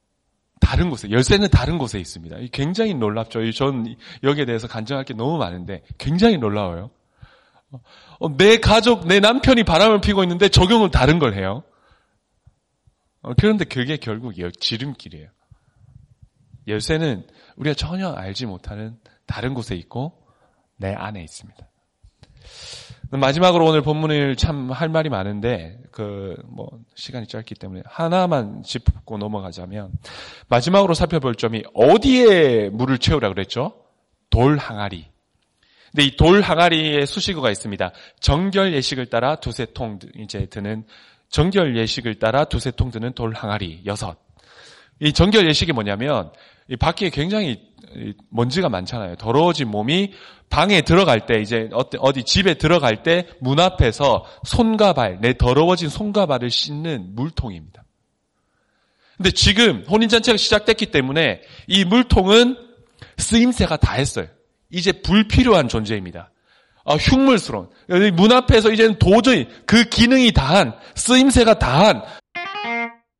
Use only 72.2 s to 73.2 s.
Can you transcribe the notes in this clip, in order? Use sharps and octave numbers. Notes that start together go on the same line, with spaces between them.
F4
G4
G#4
A#3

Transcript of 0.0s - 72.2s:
다른 곳에 열쇠는 다른 곳에 있습니다. 굉장히 놀랍죠. 전 여기에 대해서 간증할 게 너무 많은데 굉장히 놀라워요. 어, 내 가족, 내 남편이 바람을 피고 있는데 적용을 다른 걸 해요. 어, 그런데 그게 결국 지름길이에요. 열쇠는 우리가 전혀 알지 못하는 다른 곳에 있고 내 안에 있습니다. 마지막으로 오늘 본문을 참 할 말이 많은데 그 뭐 시간이 짧기 때문에 하나만 짚고 넘어가자면 마지막으로 살펴볼 점이 어디에 물을 채우라 그랬죠? 돌 항아리. 근데 이 돌 항아리에 수식어가 있습니다. 정결 예식을 따라 두세 통 이제 드는 정결 예식을 따라 두세 통 드는 돌 항아리 여섯. 이 정결 예식이 뭐냐면 이 밖에 굉장히 먼지가 많잖아요. 더러워진 몸이 방에 들어갈 때 이제 어디 집에 들어갈 때 문 앞에서 손과 발, 내 더러워진 손과 발을 씻는 물통입니다. 근데 지금 혼인잔치가 시작됐기 때문에 이 물통은 쓰임새가 다 했어요. 이제 불필요한 존재입니다. 아, 흉물스러운. 문 앞에서 이제는 도저히 그 기능이 다한, 쓰임새가 다한,